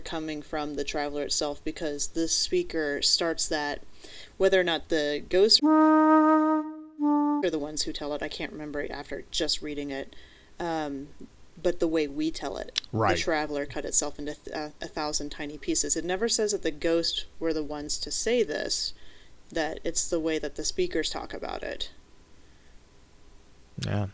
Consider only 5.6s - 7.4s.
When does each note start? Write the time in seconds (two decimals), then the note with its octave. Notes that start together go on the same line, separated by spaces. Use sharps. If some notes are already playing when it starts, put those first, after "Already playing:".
5.62 D4
5.66 D#4
6.99 D4